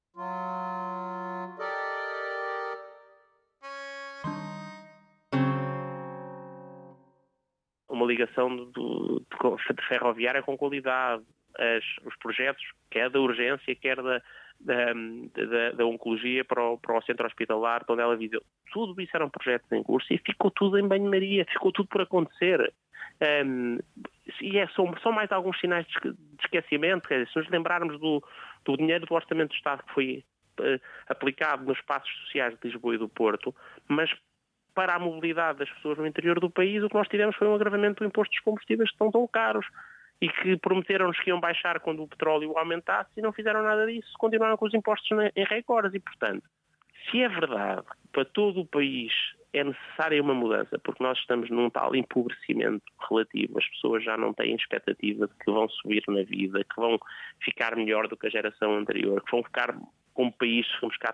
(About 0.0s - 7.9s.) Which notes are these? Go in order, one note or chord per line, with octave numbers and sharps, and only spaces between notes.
F#3 F4
G4 A4 A#4 D5 D#5
C#4
D#3 G3 D4 D#4 C6
C#3 F#3 C4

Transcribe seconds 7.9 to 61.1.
uma, ligação de, de, de, ferroviária com qualidade, as, os projetos, quer da urgência, quer da, da, da, da oncologia para o, para o centro hospitalar, onde ela Viseu. Tudo isso eram projetos em curso e ficou tudo em banho-maria, ficou tudo por acontecer. Um, e é, são, são mais alguns sinais de, esquecimento, dizer, se nos lembrarmos do, do dinheiro do Orçamento do Estado que foi uh, aplicado nos espaços sociais de Lisboa e do Porto, mas para a mobilidade das pessoas no interior do país, o que nós tivemos foi um agravamento do imposto dos combustíveis que estão tão caros e que prometeram-nos que iam baixar quando o petróleo aumentasse e não fizeram nada disso, continuaram com os impostos em recordes e, portanto, se é verdade para todo o país é necessária uma mudança, porque nós estamos num tal empobrecimento relativo, as pessoas já não têm expectativa de que vão subir na vida, que vão ficar melhor do que a geração anterior, que vão ficar como país, vamos ficar